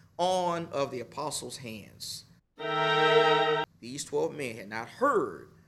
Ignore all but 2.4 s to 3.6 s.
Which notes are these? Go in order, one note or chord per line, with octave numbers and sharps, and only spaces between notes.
D#3 A4 A#4 E5 G5 A#5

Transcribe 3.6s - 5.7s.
These 12 men had not heard